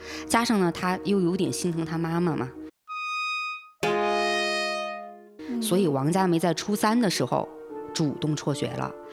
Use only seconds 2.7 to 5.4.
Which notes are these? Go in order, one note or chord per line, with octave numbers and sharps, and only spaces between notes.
D#6
G#3 F4 D#5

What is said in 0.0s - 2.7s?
加上呢，他又有点心疼他妈妈嘛，